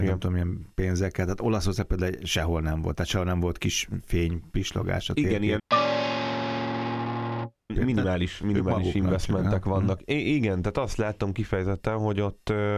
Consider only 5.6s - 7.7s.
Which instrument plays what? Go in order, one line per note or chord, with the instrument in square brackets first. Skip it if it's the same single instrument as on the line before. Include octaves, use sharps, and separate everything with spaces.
[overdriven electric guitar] A#2 C#4 [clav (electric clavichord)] D5